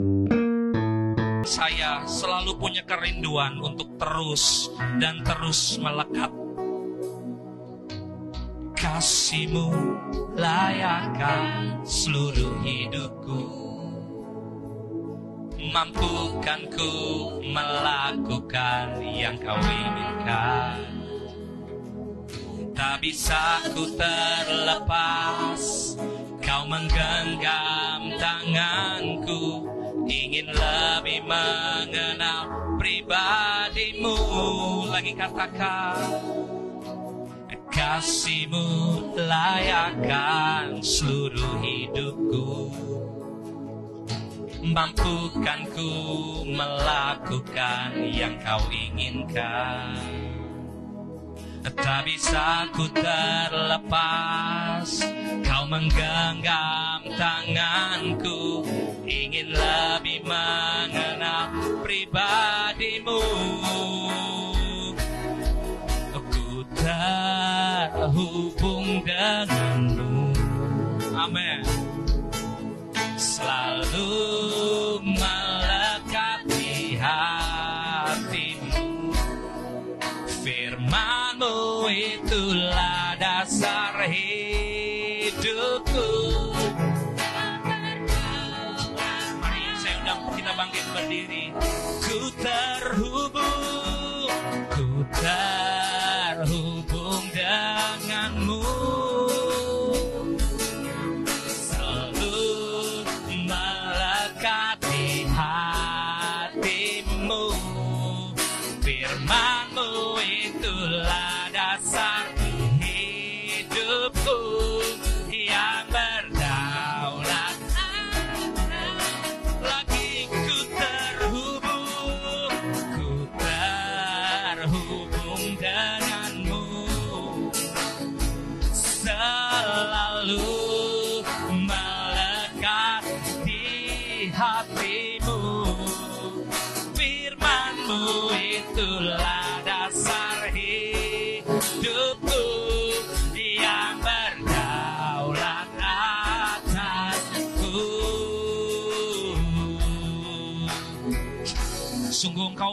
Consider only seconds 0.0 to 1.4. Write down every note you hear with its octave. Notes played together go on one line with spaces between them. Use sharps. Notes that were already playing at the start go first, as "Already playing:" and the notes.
Already playing: G2
A#3
A2
A2